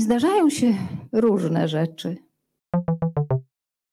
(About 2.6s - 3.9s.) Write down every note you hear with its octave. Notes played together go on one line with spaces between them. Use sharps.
F3
E3
E3
D3
C3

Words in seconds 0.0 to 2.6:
zdarzają się różne rzeczy.